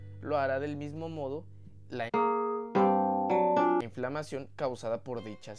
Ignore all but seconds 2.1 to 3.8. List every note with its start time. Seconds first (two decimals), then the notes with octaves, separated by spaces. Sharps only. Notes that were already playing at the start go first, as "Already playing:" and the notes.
2.14 A#3 G#4 D#6
2.75 G2 C4 G4 F5 G5 A5
3.30 F#3 D5 A5
3.57 D4 F4 G#5